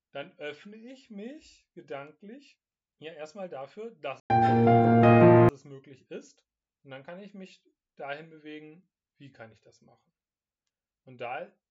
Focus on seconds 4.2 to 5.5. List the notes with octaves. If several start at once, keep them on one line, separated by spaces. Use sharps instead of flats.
A#2 G5
A#3
A#2 F5
A#3
A#2 D#5
F3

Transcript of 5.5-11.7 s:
es möglich ist. Und dann kann ich mich dahin bewegen, wie kann ich das machen. Und da